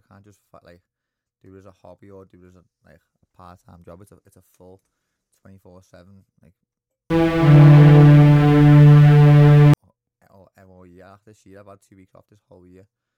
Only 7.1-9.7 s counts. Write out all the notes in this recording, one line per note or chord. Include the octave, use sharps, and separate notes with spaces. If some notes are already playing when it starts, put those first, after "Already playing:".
Already playing: E3
D3
D3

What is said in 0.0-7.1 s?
I can't just fight like do it as a hobby or do it as a like a part time job. It's a it's a full twenty four seven like